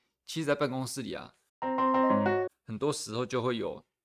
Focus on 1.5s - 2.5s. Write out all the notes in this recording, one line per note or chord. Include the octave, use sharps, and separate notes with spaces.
C4 A#5
C4 C6
C4 A#5
D#5
G#2 C#5
F#4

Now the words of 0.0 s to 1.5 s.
其实，在办公室里啊，